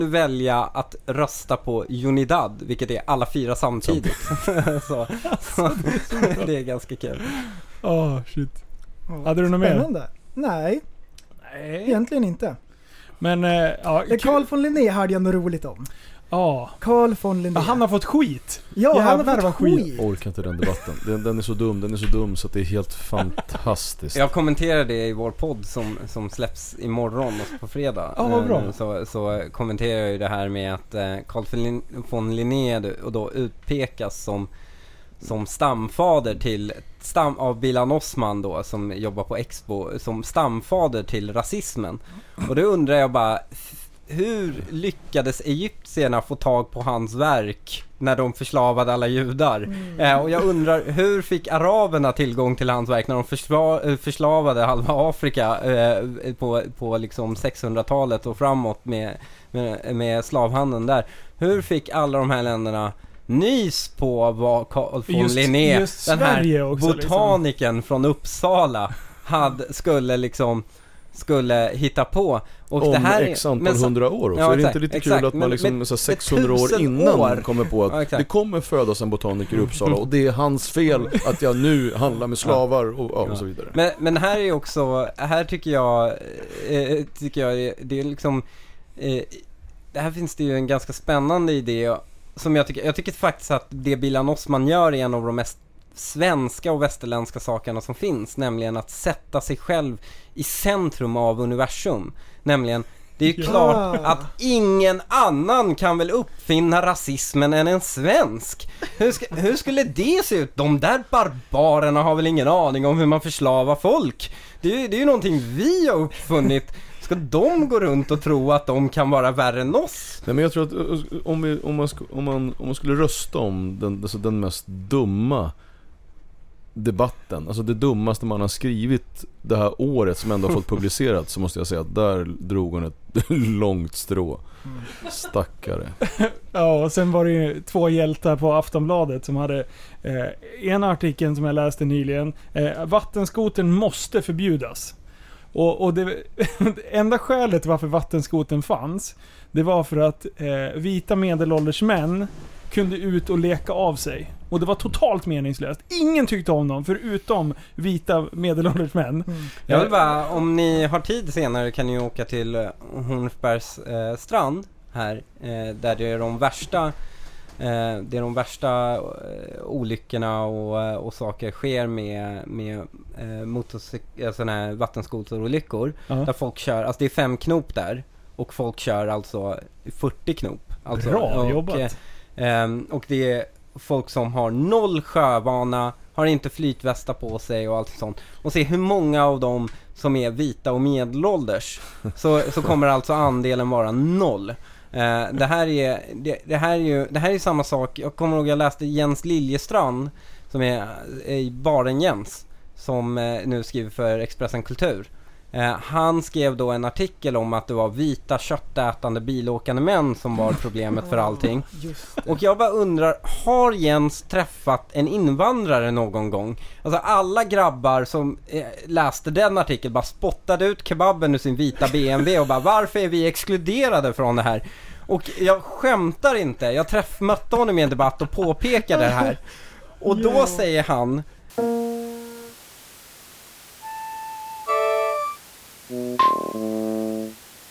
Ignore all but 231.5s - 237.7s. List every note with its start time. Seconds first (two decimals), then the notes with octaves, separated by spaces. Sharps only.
231.58 A#3
233.82 A5
234.68 A4 D5 E5 D6
235.90 B2
236.19 D#1 C6
236.54 A2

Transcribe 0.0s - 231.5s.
du välja att rösta på Unidad, vilket är alla fyra samtidigt. så, så, det är ganska kul. Åh, shit. Ja, Hade du något mer? Spännande. Nej, Nej. egentligen inte. Men, eh, ja. Carl von Linné hade jag något roligt om. Ja. Carl von Linné. Ja, Han har fått skit. ja, han jävlar har vad fått skit. skit. Jag orkar inte den debatten. Den, den är så dum, den är så dum så att det är helt fantastiskt. Jag kommenterar det i vår podd som, som släpps imorgon och på fredag. Ja, vad bra. Eh, Så, så kommenterar jag ju det här med att eh, Carl von Lin- von Linné och då utpekas som, som stamfader till, stam, av Bilan Osman då som jobbar på Expo, som stamfader till rasismen. Och då undrar jag bara, hur lyckades egyptierna få tag på hans verk när de förslavade alla judar? Eh, och jag undrar, hur fick araberna tillgång till hans verk när de försva- eh, förslavade halva Afrika eh, på, på liksom 600-talet och framåt med, med, med slavhandeln där? Hur fick alla de här länderna nys på vad Carl von Just- Linné, just den här också, liksom. från Uppsala, hade, skulle liksom skulle hitta på. Och Om det här är- x antal så- hundra år. Så Ja, är det inte lite exakt. kul att man liksom men- så här men 600 år innan år. kommer på att Ja, det kommer födas en botaniker i Uppsala och det är hans fel att jag nu handlar med slavar och, ja, och så vidare. Men, men här är också, här tycker jag, eh, tycker jag det- är liksom, eh, här finns det ju en ganska spännande idé som jag tycker, jag tycker faktiskt att det Bilan Osman gör är en av de mest svenska och västerländska sakerna som finns, nämligen att sätta sig själv i centrum av universum. Nämligen, det är ju Ja. klart att ingen annan kan väl uppfinna rasismen än en svensk. Hur, ska, hur skulle det se ut? De där barbarerna har väl ingen aning om hur man förslavar folk? Det är ju, det är någonting vi har uppfunnit. Ska de gå runt och tro att de kan vara värre än oss? Nej men jag tror att om, vi, om, man, om, man, om man skulle rösta om den, alltså den mest dumma debatten, alltså det dummaste man har skrivit det här året som ändå har fått publicerat så måste jag säga att där drog hon ett långt strå. Stackare. Ja, och sen var det ju två hjältar på Aftonbladet som hade eh, ena artikeln som jag läste nyligen. Eh, vattenskoten måste förbjudas. Och, och det, det enda skälet varför vattenskoten fanns, det var för att eh, vita medelålders män kunde ut och leka av sig. Och det var totalt meningslöst. Ingen tyckte om dem, förutom vita medelålders män. Jag vill bara, om ni har tid senare kan ni åka till eh, Hornsbergs eh, strand här, eh, där det är de värsta eh, det är de värsta eh, olyckorna och, och saker sker med, med eh, motorcyk- såna här vattenskoterolyckor. Ja. Där folk kör, alltså det är fem knop där och folk kör alltså 40 knop. Alltså, Bra och, jobbat eh, och det är folk som har noll sjövana, har inte flytvästar på sig och allt sånt. Och se hur många av dem som är vita och medelålders. Så, så kommer alltså andelen vara noll. Eh, det, här är, det, det här är ju det här är samma sak, jag kommer ihåg jag läste Jens Liljestrand som är i Baren Jens som eh, nu skriver för Expressen Kultur. Eh, han skrev då en artikel om att det var vita köttätande bilåkande män som var problemet för allting. Och jag bara undrar, har Jens träffat en invandrare någon gång? Alltså alla grabbar som eh, läste den artikeln bara spottade ut kebaben ur sin vita BMW och bara varför är vi exkluderade från det här? Och jag skämtar inte, jag träff, mötte honom i en debatt och påpekade det här. Och då säger han,